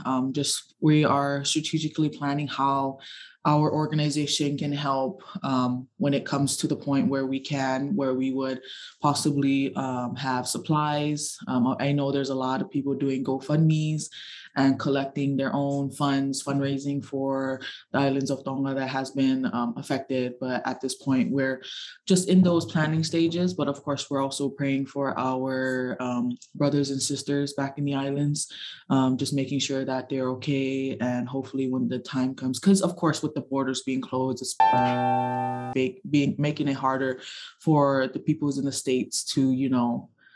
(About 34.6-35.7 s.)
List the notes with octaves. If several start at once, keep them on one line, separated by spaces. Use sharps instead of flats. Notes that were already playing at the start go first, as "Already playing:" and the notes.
Already playing: G5 A5
B2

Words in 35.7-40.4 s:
make, being making it harder for the peoples in the states to, you know,